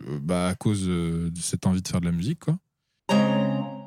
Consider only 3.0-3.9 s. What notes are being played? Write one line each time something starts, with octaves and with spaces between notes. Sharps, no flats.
C#3 G#3 C4 C#5 A#5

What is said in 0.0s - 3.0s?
bah, à cause de cette envie de faire de la musique, quoi.